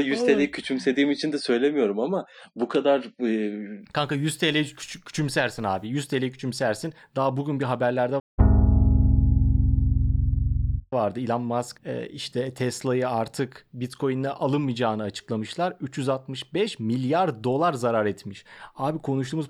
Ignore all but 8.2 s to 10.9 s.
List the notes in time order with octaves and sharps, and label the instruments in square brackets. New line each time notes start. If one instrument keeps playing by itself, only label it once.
[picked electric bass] F1 C2 G#2 C3